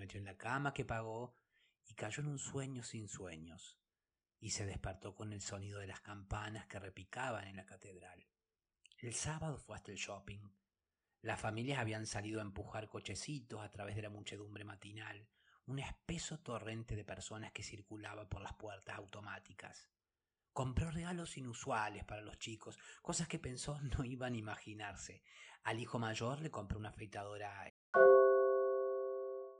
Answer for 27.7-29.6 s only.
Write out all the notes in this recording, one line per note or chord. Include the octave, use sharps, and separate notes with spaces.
G4 C5 E5 F5 C#6 F#6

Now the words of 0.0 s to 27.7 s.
metió en la cama que pagó y cayó en un sueño sin sueños y se despertó con el sonido de las campanas que repicaban en la catedral. El sábado fue hasta el shopping. Las familias habían salido a empujar cochecitos a través de la muchedumbre matinal, un espeso torrente de personas que circulaba por las puertas automáticas. Compró regalos inusuales para los chicos, cosas que pensó no iban a imaginarse. Al hijo mayor le compró una afeitadora